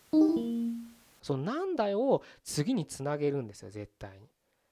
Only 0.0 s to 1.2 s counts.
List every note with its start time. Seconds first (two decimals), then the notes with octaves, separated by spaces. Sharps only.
0.13 D#4
0.21 G4
0.29 E4
0.36 A#3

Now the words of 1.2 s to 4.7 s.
そのなんだよを次につなげるんですよ絶対に。